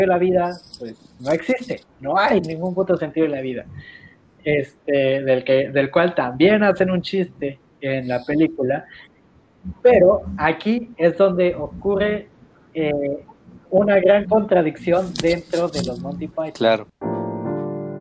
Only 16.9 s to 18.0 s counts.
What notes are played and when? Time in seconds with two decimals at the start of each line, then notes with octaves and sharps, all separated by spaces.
17.01 A2 F3 A#3 D4 G4
17.45 D3 G3 D4 F4